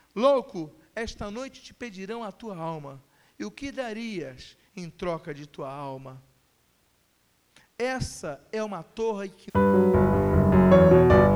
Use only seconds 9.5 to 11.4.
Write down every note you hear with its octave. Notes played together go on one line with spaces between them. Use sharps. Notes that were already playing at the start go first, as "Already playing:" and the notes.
G2 B4
F#3
G1
G2
F#1
F#2
E2 C#5
B2
G1 D5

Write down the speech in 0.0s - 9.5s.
louco, esta noite te pedirão a tua alma, e o que darias em troca de tua alma? Essa é uma torre que